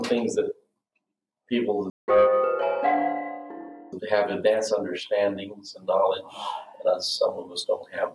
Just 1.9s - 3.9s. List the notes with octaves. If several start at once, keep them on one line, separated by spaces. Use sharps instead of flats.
F4 G4 C5 D#5 G5 D#6
B4
C#5 E5 G#5 A#5
D4 D5 F5 F#5 C6
E4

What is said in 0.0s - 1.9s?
things that people